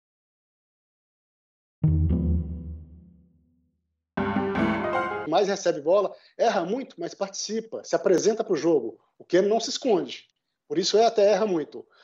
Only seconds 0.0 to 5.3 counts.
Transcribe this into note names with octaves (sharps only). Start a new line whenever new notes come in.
E2 D#3
D#2 F3 G#3 B3
C#2 G2
G3
C#2 G2 E3 A3
F4 D#5
C5 F5 F#5 F6
G#4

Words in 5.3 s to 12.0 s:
mais recebe bola, erra muito, mas participa, se apresenta para o jogo. O Keno não se esconde. Por isso é até erra muito.